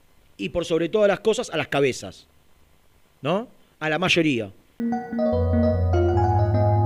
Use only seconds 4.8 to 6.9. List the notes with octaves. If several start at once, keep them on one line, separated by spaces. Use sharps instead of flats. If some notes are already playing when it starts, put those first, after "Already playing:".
Already playing: A#3
A#3 F#5
A#3
D#5
C#5
F2 B4
A#3
D#5
F2
F4 F5
F#5
G#2 G#5
F#5
G#2 D#5
B3 D#5